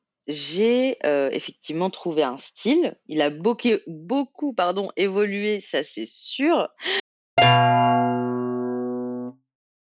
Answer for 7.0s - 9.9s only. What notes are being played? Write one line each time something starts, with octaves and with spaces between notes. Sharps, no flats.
B2 F5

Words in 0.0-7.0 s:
j'ai euh, effectivement trouvé un style. Il a beaucoup, beaucoup pardon, évolué, ça c'est sûr,